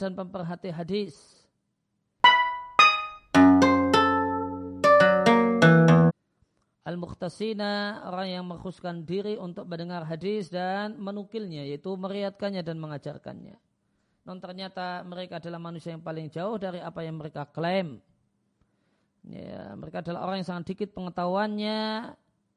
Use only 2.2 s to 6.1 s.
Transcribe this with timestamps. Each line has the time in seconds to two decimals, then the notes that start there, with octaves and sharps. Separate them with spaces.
2.24 B5
2.79 D#6
3.34 F#2
3.62 C5
3.93 A4
4.84 D5
5.00 F#3
5.26 A#3
5.62 E3
5.88 E2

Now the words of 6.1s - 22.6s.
Al-Mukhtasina, orang yang mengkhususkan diri untuk mendengar hadis dan menukilnya, yaitu meriatkannya dan mengajarkannya. Non ternyata mereka adalah manusia yang paling jauh dari apa yang mereka klaim Ya, mereka adalah orang yang sangat dikit pengetahuannya